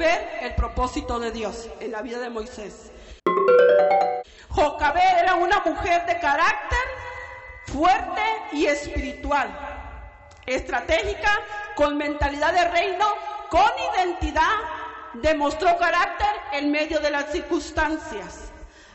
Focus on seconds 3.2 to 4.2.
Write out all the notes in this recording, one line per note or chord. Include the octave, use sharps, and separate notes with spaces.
F#4
G4
B4
C#5
D5
F#5
G5
F#5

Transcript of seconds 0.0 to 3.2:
ver el propósito de Dios en la vida de Moisés.